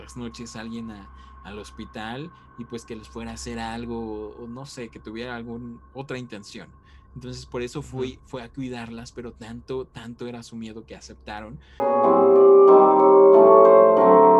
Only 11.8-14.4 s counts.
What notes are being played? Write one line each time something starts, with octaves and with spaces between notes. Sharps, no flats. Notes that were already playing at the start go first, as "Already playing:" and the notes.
Already playing: A#2 B3 C#4 F#4 G#4
E3 G3 C4
D5
D#3 G3 C4
C#5
A2 F3 A3 C#4
C5
D3 F#3 A3 C4 A#4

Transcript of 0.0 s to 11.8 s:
las noches a alguien al hospital y pues que les fuera a hacer algo, o no sé, que tuviera alguna otra intención. Entonces por eso fue, fue a cuidarlas, pero tanto, tanto era su miedo que aceptaron.